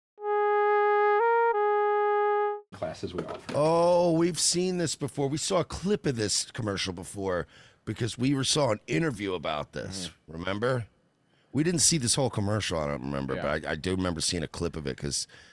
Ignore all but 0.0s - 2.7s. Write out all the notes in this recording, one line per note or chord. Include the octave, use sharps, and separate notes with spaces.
G#4
A#4
G#4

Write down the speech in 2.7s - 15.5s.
classes we offer. Oh, we've seen this before. We saw a clip of this commercial before because we were saw an interview about this. Mm-hmm. Remember? We didn't see this whole commercial. I don't remember, Yeah. but I, I do remember seeing a clip of it because